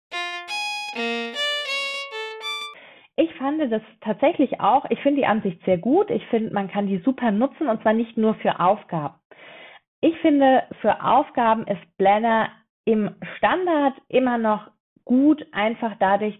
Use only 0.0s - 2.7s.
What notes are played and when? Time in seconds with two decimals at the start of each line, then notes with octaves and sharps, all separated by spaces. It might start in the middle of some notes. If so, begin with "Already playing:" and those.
0.12 F4
0.48 G#5
0.95 A#3
1.36 D5
1.67 C#5
2.12 A4
2.42 D6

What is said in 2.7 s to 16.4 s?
ich fand das tatsächlich auch, ich finde die Ansicht sehr gut. Ich finde, man kann die super nutzen und zwar nicht nur für Aufgaben. Ich finde, für Aufgaben ist Blender im Standard immer noch gut, einfach dadurch,